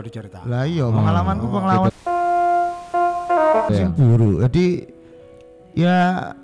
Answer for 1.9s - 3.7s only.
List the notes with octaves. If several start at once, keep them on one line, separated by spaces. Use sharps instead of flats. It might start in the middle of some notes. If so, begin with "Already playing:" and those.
F4
F4
F4
D#4
A3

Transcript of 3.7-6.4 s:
gitu ya. sing buruk. Jadi ya